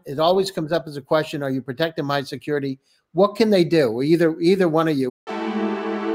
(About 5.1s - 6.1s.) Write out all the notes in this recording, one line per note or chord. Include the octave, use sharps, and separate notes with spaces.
G#3 A3 E4 F#4 G4 A4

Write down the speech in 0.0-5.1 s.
It always comes up as a question: Are you protecting my security? What can they do? Either either one of you.